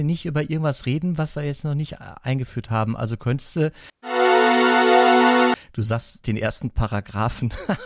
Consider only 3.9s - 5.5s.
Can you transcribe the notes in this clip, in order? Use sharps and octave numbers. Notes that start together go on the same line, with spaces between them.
B3 F#4 A4 F5 F#5 A#5